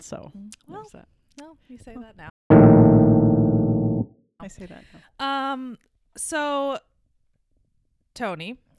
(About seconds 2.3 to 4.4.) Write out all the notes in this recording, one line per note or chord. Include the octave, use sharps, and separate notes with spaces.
A#1 A2 D#3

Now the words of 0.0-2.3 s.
So well, there's that. no, you say that now.